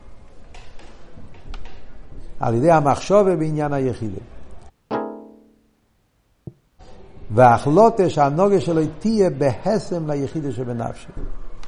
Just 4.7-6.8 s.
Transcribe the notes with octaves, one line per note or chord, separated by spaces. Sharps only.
A3 C4 D4 E4 G#4 A#4